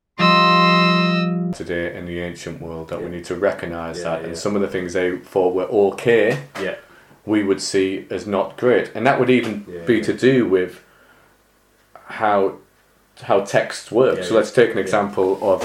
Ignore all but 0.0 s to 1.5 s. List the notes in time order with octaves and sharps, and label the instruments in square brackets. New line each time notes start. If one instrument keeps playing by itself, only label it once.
[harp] F3 G3 [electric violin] D#5 E6 [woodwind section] C6